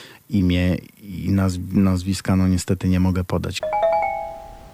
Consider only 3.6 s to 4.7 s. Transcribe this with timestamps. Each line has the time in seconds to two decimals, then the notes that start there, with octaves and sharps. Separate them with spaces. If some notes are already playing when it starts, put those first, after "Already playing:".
3.63 D#5
3.73 G#5
3.83 E5
3.92 G#5
4.02 G5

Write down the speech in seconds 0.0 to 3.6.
imię i nazwiska, no niestety nie mogę podać.